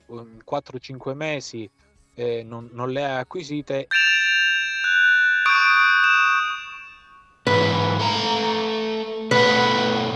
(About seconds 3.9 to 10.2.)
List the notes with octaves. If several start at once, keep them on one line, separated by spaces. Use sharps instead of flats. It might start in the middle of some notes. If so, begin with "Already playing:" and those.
G6 A6 D7 E7 F7
F#6
C#6 D#6 G6 D7
E7
G#2 E3 B4
A3 A#5
B2 A3 B4 F#5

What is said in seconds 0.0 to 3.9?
in 4-5 mesi eh, non, non, le hai acquisite,